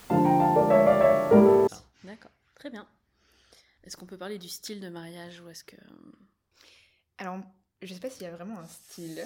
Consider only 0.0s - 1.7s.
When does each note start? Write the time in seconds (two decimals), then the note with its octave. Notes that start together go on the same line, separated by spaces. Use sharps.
0.10 D3 F3 A#3 F5 A5
0.25 G5 A#5
0.40 F5 A5
0.56 A#4 D5
0.70 C#5 E5
0.86 D5 F5
1.01 C#5 E5
1.31 A2 G3 A#3 A#4
1.46 A4